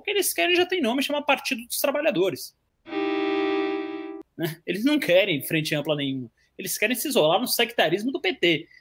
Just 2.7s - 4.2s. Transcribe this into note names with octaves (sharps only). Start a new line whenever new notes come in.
D#4 E4 G4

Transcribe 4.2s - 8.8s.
Né? Eles não querem frente ampla nenhuma. Eles querem se isolar no sectarismo do PT.